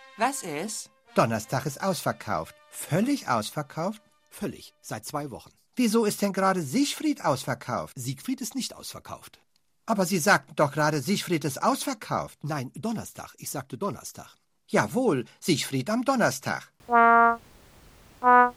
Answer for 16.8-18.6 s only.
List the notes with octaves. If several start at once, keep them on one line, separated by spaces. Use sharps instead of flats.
A#3
B3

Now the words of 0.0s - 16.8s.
Was ist? Donnerstag ist ausverkauft. Völlig ausverkauft? Völlig. Seit zwei Wochen. Wieso ist denn gerade Siegfried ausverkauft? Siegfried ist nicht ausverkauft. Aber Sie sagten doch gerade, Siegfried ist ausverkauft. Nein, Donnerstag. Ich sagte Donnerstag. Jawohl, Siegfried am Donnerstag.